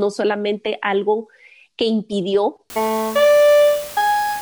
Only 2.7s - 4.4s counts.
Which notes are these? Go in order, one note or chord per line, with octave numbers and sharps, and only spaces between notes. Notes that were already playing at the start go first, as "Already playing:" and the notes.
A3
D5
G#5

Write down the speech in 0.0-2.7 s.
no solamente algo que impidió